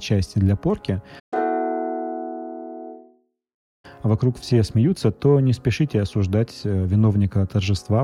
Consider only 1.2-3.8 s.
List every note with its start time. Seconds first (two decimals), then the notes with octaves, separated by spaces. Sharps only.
1.33 B3 E4 F#4 A4 E5 F#5